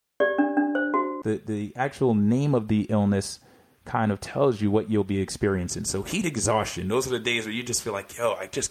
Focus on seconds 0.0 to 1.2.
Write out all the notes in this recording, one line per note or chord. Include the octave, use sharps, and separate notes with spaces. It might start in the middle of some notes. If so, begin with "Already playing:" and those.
G4 D5
D4
D4
C5
F#4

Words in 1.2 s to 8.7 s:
The the actual name of the illness kind of tells you what you'll be experiencing. So heat exhaustion, those are the days where you just feel like, yo, I just